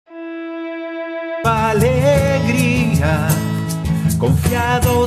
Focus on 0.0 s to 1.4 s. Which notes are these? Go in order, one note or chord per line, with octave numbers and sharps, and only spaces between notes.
E4